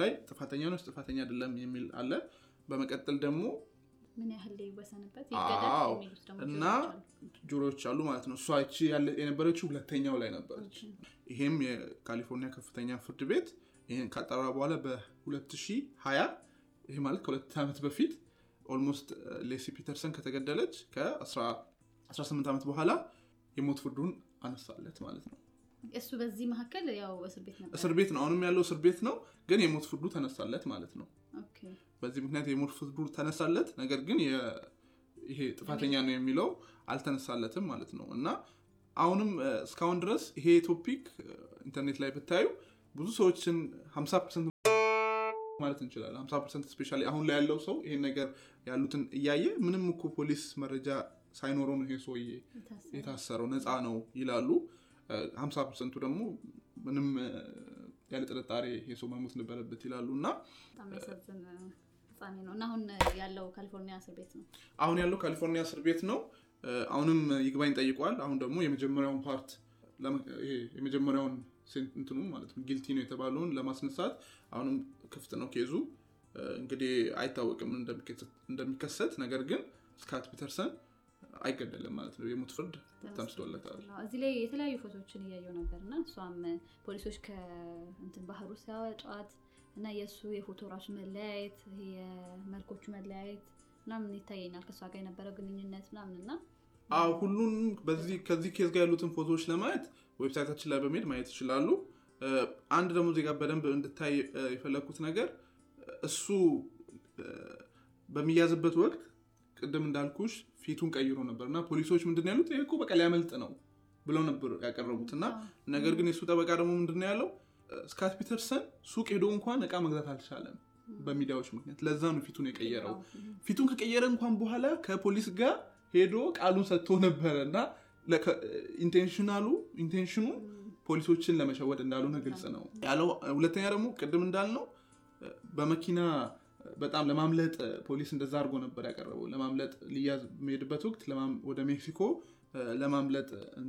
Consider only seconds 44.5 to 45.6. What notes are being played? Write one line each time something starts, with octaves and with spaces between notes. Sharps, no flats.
A3